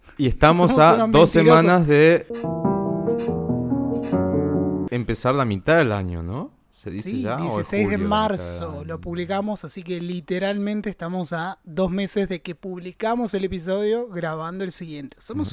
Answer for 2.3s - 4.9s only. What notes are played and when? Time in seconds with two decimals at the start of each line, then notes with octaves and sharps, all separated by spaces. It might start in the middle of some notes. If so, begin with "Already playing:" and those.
Already playing: A#3
2.44 E3
2.64 G3
2.86 E3
3.07 A#3
3.28 E2
3.49 B2
3.70 C#4
3.90 A#3
4.12 F#2
4.33 D3
4.54 F#2